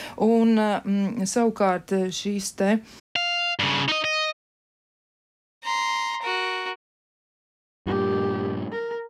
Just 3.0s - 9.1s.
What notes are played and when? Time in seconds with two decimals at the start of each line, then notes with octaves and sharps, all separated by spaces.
3.16 F5
3.59 G2 C#3
3.88 D#4 D#5
4.04 D#5
5.63 A#5 C6
6.23 F#4 A#4
7.87 G2 A#2 G4
8.72 A#4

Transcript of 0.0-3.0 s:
Un, uh, mm, savukārt eh, šīs te.